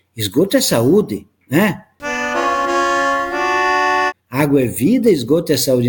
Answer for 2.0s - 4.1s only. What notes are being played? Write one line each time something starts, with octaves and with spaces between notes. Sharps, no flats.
B3 D4
C#4 F4
C#4 F4
D4 F#4